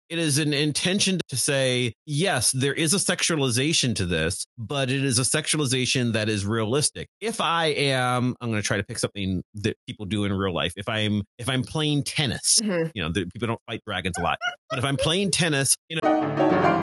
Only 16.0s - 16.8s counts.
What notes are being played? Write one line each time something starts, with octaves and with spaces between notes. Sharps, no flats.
A3 D#4 D5 D#5 F#5 G5
A1 D3 A3
D#4 E4 F#4 C#5 G5 A5
C#2 G2 D3 F3 F#3
G#1 E3 G3 F5 C6 D7